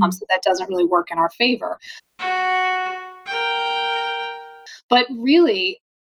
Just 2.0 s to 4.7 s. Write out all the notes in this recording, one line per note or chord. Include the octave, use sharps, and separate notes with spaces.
F#4
A#4 G5